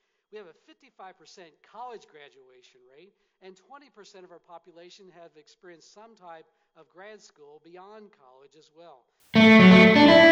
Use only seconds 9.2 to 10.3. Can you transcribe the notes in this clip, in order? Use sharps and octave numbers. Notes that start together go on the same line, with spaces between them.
A3
F#3
A3
D4
E4